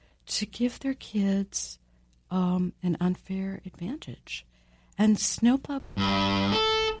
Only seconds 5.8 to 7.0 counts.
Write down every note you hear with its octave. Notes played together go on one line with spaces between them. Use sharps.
G2
A4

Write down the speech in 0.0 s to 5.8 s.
to give their kids um, an unfair advantage. And snowplow